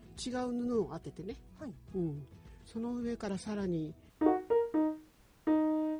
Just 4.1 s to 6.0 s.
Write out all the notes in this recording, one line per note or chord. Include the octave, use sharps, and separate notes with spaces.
D#4
F#4
A#4
D#4
D#4